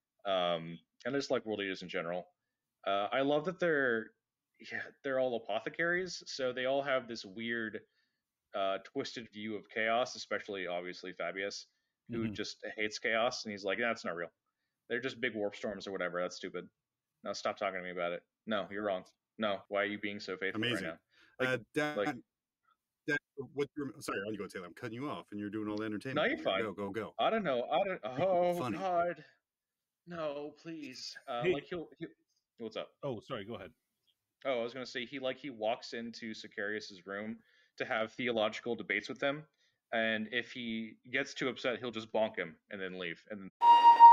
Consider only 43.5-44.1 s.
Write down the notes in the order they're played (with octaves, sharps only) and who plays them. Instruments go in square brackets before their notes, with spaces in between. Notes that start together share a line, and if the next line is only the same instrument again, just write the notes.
[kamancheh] A#5